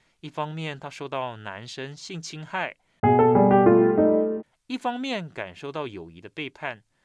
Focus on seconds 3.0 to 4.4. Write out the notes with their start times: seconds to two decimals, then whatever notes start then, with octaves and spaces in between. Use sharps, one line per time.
3.03 B2 G#4
3.19 A4
3.35 G3 G#4
3.51 G4
3.66 A3 F4
3.98 A3 D#4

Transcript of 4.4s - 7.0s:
一方面感受到友谊的背叛，